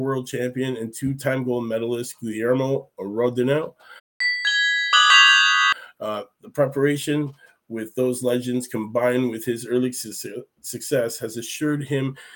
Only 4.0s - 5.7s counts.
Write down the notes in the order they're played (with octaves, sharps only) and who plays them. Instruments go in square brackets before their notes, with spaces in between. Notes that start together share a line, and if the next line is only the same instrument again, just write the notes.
[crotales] B6
G#6 G7
D6 D#6 F#6 G#6 F#7 G7
C#6 G6 G#6 B6 F7 G7
G6